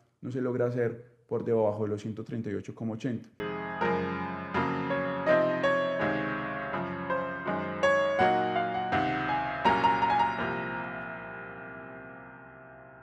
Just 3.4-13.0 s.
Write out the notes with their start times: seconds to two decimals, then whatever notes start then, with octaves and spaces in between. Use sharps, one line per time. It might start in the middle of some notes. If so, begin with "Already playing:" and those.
Already playing: F2 C3 D#3 G#3 G#4
3.81 F#2 C#3 F3 G#3 A#4
4.54 F2 C#3 F#3 A#3
4.90 C#5
5.26 C3 F3 C4 D#4 D#5
5.64 C#5
5.99 C#2 C3 D#3 G#3
6.73 F#2 C#3 F3
7.10 C5
7.46 F#2 D#3 G#3 D#4 F#4
7.83 C#5
8.19 A#2 F#3 A#3 D#4 F#4 F#5
8.56 F5
8.74 F#5
8.92 C#2 C3 D#3 F#5
9.29 G#5
9.65 C2 A#2 F#3 A#3 C#4 A#5
9.84 A#5
10.02 A#5
10.10 G#5
10.19 A#5
10.39 C2 C3 F3 A#3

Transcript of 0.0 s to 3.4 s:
no se logra hacer por debajo de los 138,80?